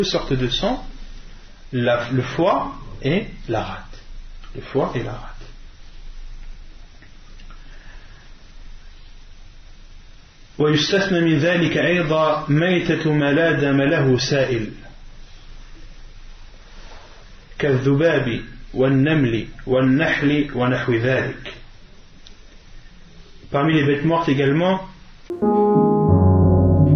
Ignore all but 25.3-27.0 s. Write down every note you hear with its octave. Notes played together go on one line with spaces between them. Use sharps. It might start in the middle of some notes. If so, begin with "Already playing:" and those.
Already playing: F4
G#3
D#3
F#2
G#1
D3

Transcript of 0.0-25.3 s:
sortes de sang, le foie et la rate. Le foie et la rate. ويستثنى من ذلك أيضا ميتة ما لا دم له سائل كالذباب والنمل والنحل ونحو ذلك Parmi les bêtes mortes également,